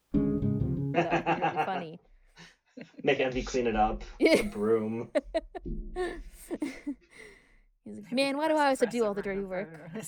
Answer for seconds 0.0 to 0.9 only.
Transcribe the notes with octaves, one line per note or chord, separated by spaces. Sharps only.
D#1 D2 G#3 C#4
A2 C#3 G#3
C#2 C3 F3
C#3